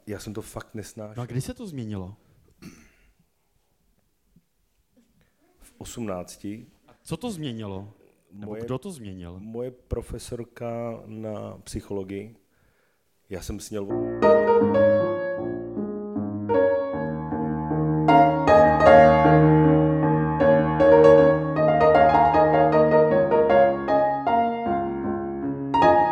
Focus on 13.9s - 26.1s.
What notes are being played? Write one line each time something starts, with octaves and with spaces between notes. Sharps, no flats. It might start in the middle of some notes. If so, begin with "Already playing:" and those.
Already playing: A#1
G#3 A#4 D#5
A#4
G#2
C#5
F3
A#1
G#3
G#2
A#4
C#4 C#5
D#2
D#2
D#3
C#4 F5 A#5
D#2 D#5 G#5
D#5
D#2 C#5 F5
D#3
C#4
D#2
D#2 C#5
D#3 C#5
A#4
C#5
C#4 C#5
D#2 D#5
F5
A#4 D#5
D#2 C#5 F5
G#5
F5 A#5
A#5
D#3 D#5 G#5
C#5 F5
A#3 A#4 D#5
A#4 D#5
C#2 C#5
A#4 D#5
C#2 C#5 F5
C#3 D#5 G#5
A#3 F5 A#5
C#2
C#2
C#3
A#5
F3 D#5 G#5